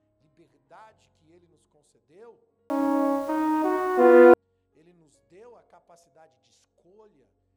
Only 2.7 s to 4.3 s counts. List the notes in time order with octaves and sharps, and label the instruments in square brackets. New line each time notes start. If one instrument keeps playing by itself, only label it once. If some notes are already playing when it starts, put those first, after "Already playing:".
Already playing: [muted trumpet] C#4 [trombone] D#4
[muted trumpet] D#4
F#4
[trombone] B3 [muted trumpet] F4